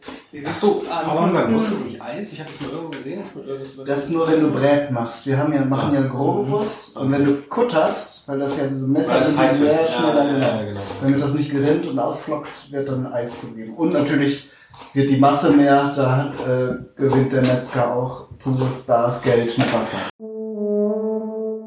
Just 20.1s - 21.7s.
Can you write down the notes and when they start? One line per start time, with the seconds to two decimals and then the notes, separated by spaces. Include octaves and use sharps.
20.20 A3
20.53 G#3
20.86 A3
21.20 A3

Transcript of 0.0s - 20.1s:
Wie Ach so, ansonsten- wusste nicht Eis. Ich habe es mal irgendwo gesehen. Das ist nur, wenn du Brät machst. Wir haben ja, machen ja eine grobe Wurst. Und wenn du kutterst, weil das ja diese Messer sind, die sehr wird. schnell Ja, ja, genau. damit das nicht gerinnt und ausflockt, wird dann Eis zugeben. Und natürlich wird die Masse mehr, da äh, gewinnt der Metzger auch pures, bares Geld mit Wasser.